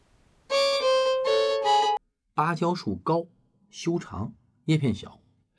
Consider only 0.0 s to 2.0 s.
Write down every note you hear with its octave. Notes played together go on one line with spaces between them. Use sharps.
C#5 D6
C5
A4 C#5
G#4 B5